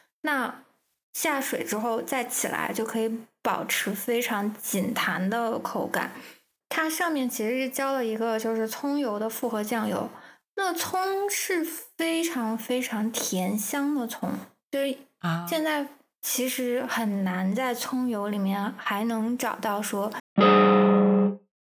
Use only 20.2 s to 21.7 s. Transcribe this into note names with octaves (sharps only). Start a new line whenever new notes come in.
G3 G4 G#4 C5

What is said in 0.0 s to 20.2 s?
那下水之后再起来，就可以保持非常紧弹的口感。它上面其实是浇了一个就是葱油的复合酱油，那葱是非常非常甜香的葱，就是现在。其实很难在葱油里面还能找到说